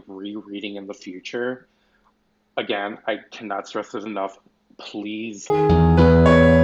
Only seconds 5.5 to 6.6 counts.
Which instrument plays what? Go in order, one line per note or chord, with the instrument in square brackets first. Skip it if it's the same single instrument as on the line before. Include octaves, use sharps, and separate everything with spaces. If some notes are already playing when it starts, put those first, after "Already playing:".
Already playing: [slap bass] D#3 [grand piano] G#4
[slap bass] E2
[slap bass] E2 [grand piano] B4
[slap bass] E2 [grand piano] C#5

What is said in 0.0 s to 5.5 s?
rereading in the future. Again, I cannot stress this enough. Please